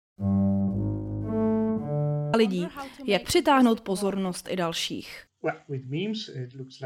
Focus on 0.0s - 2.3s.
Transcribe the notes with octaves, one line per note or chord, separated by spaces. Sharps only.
G2
G#1
A3
D3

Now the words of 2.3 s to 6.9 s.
lidí. Jak přitáhnout pozornost i dalších?